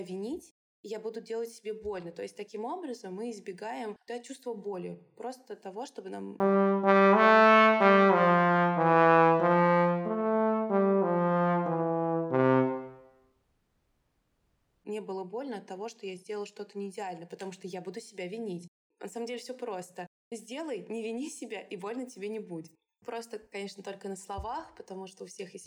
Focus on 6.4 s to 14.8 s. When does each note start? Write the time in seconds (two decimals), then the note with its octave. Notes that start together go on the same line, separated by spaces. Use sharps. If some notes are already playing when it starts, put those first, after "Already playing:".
Already playing: G3
6.84 G3
7.16 A3
7.81 G3
8.13 F3
8.78 E3
9.41 F3
10.06 A3
10.70 G3
11.02 F3
11.66 E3
12.31 C3